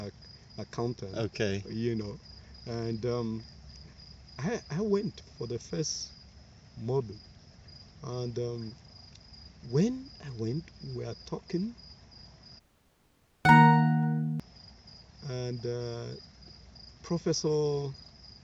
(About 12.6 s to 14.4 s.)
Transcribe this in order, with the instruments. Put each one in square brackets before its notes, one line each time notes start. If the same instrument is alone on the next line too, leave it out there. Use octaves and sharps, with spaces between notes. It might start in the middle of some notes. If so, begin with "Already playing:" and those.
[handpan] D#3 A#3 [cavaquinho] F#5 A#5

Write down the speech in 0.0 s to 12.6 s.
ac- accountant. Okay. You know, and um, I I went for the first module, and um, when I went, we were talking,